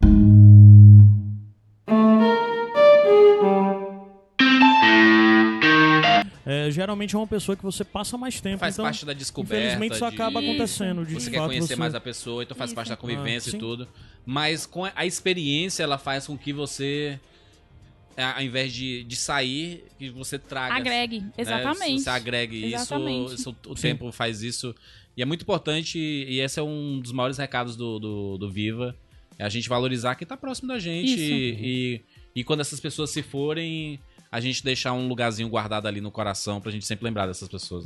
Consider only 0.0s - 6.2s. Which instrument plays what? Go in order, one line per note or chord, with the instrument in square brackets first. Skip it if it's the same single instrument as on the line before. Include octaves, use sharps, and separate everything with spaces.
[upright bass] G#2
[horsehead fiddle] A3
A#4
D5
G#4
G3
[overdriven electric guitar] C4
A5
A2
D#3
G#2 F5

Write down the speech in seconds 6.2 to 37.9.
é, geralmente é uma pessoa que você passa mais tempo. Faz então, parte da descoberta. Infelizmente isso de- acaba acontecendo. De Você fato, quer conhecer você- mais a pessoa, então faz Isso. parte da convivência Ah, e tudo. Mas com a- experiência, ela faz com que você, ao invés de, de sair, que você traga. Agregue, né? exatamente. Você agregue Exatamente. isso, isso, o tempo faz isso. E é muito importante, e esse é um dos maiores recados do, do, do Viva. É a gente valorizar quem tá próximo da gente. E, e, e quando essas pessoas se forem, a gente deixar um lugarzinho guardado ali no coração pra gente sempre lembrar dessas pessoas.